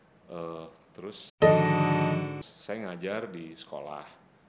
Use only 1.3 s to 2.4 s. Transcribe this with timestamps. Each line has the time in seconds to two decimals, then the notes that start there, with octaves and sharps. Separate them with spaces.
1.42 G#2 D3 D#3 F3 F#4 A4 D#5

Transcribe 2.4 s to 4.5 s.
saya ngajar di sekolah